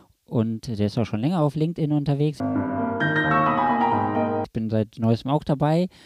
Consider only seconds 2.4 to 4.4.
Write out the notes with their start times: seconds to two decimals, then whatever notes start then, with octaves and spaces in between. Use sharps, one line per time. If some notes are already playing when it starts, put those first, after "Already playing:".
Already playing: G#1
2.55 G2
2.77 A#3
3.00 D#3 G6 A#6
3.16 G6 A#6
3.23 D#2
3.31 C#6 E6
3.46 B2 B5 D#6
3.57 G#5 B5
3.69 A#3 G#5 B5
3.80 G5 A#5
3.92 G#2
4.15 A#3 D#5 G5